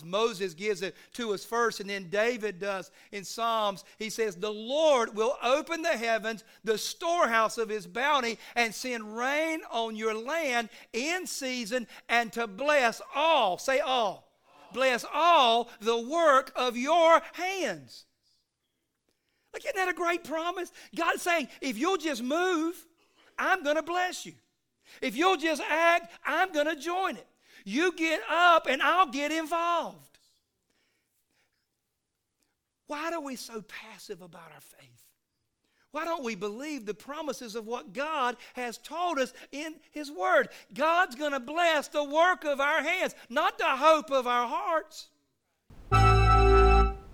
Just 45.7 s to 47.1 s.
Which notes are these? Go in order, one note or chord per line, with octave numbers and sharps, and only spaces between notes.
A1 G4 F#5 E6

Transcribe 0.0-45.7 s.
Moses gives it to us first, and then David does in Psalms. He says, The Lord will open the heavens, the storehouse of his bounty, and send rain on your land in season and to bless all. Say all. all. Bless all the work of your hands. Look, isn't that a great promise? God's saying, if you'll just move, I'm going to bless you. If you'll just act, I'm going to join it. You get up and I'll get involved. Why are we so passive about our faith? Why don't we believe the promises of what God has told us in His Word? God's going to bless the work of our hands, not the hope of our hearts.